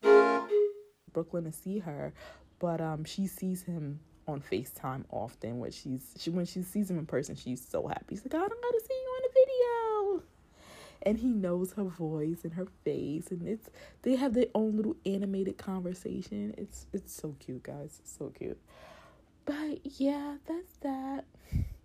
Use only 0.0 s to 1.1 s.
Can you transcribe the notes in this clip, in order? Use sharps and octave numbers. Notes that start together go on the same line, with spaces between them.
A3 C#4 F4 G#4 A#4
G#4